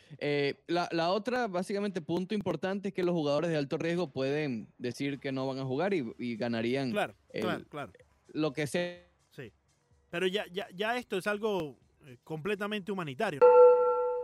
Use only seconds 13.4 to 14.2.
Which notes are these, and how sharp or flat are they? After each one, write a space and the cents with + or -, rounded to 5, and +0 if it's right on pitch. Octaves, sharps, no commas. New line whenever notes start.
B4 -5 A5 +0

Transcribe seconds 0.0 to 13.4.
Eh, la, la otra, básicamente, punto importante es que los jugadores de alto riesgo pueden decir que no van a jugar y, y ganarían Claro, el- claro, claro. lo que sea. Sí. Pero ya, ya, ya esto es algo eh, completamente humanitario,